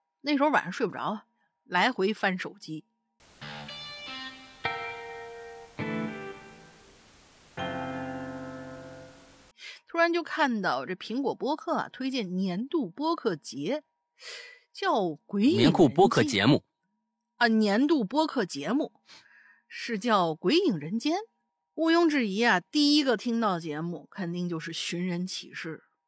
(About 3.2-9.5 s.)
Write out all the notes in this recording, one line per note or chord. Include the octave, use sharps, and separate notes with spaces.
D2
D5
C4
A#4 F5 G5 E6
D3 E3 A3 A4 B4
G4
F#1 F3 C4 F4 G5 G7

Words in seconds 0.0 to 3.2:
那时候晚上睡不着，来回翻手机。”